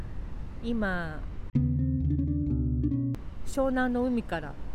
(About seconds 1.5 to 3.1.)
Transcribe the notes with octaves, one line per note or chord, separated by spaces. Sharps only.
D#2 C#3 B3
C4
D#2 C#3
D4
C#4
D4
C#2 B2
D4
B2 C#4